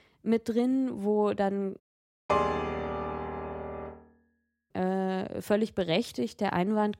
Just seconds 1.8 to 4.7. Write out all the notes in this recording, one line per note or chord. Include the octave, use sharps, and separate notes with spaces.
D#1 B1 G#4 D5 C6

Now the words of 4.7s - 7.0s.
äh, völlig berechtigt der Einwand